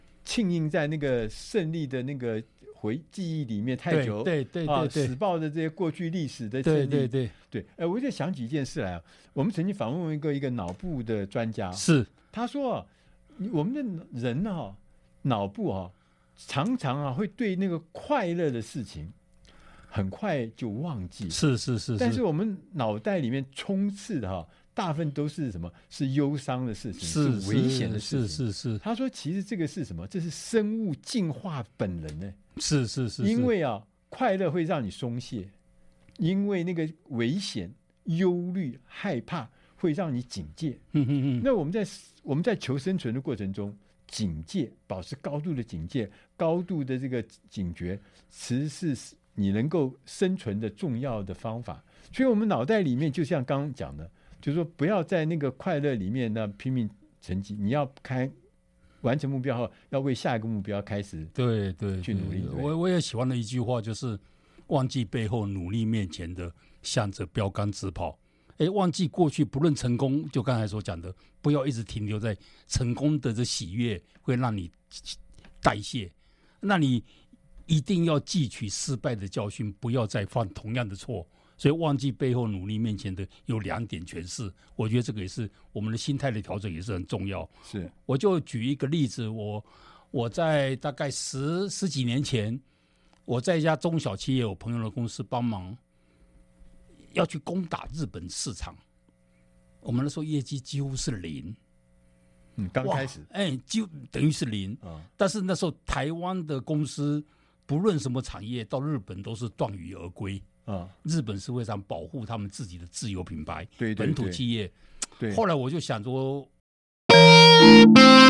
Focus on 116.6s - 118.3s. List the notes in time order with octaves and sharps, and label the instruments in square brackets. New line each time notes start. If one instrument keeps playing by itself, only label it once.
[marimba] E3 C#5 [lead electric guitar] A#4
[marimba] A3 D4 E4
[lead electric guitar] C4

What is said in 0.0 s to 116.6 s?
庆应在那个胜利的那个回记忆里面太久。对对对，对，死抱着这些过去历史的胜利。对对对对。哎，我就想起一件事来啊，我们曾经访问一个一个脑部的专家，是他说，我们的人呢、啊，脑部啊。常常啊，会对那个快乐的事情很快就忘记。是是是，是，但是我们脑袋里面充斥的哈，大部分都是什么？是忧伤的事情，是，是危险的事情。是是是，是。他说，其实这个是什么？这是生物进化本能呢。是是是，是。因为啊，快乐会让你松懈，因为那个危险、忧虑、害怕会让你警戒。嗯嗯嗯。那我们在我们在求生存的过程中。警戒，保持高度的警戒，高度的这个警觉，其实是你能够生存的重要的方法。所以，我们脑袋里面就像刚刚讲的，就是说，不要在那个快乐里面呢拼命成绩，你要开完成目标后，要为下一个目标开始对对去努力。我我也喜欢的一句话就是：忘记背后，努力面前的，向着标杆直跑。哎，忘记过去，不论成功，就刚才所讲的，不要一直停留在成功的这喜悦，会让你代谢。那你一定要汲取失败的教训，不要再犯同样的错。所以，忘记背后努力面前的有两点诠释，我觉得这个也是我们的心态的调整，也是很重要。是，我就举一个例子，我我在大概十十几年前，我在一家中小企业，我朋友的公司帮忙。要去攻打日本市场，我们那时候业绩几乎是零。嗯，刚开始，哎，就等于是零。嗯，但是那时候台湾的公司不论什么产业，到日本都是断羽而归。啊，日本是非常保护他们自己的自有品牌，对，本土企业。对，后来我就想说，